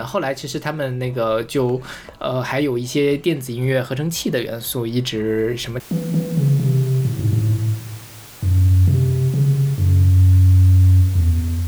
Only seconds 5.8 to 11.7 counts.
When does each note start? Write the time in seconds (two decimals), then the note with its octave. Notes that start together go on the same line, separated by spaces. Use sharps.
5.91 E3
6.14 E3
6.37 C#3
6.60 C3
7.05 A2
7.19 G#2
7.33 A2
8.43 F#2
8.88 C3
9.34 C#3
9.78 F#2
11.15 E2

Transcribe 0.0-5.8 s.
后来其实他们那个就呃，还有一些电子音乐合成器的元素一直什么。